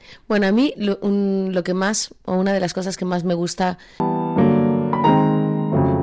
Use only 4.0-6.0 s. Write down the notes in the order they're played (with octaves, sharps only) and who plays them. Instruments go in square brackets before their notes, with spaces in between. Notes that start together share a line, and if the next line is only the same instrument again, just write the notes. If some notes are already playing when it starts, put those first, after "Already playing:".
Already playing: [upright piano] E3 G3 B3 A5
G2 D3 F#3 A#3
B5
D#3 G#3 C4 A#5
F2 C#3 F#3 A3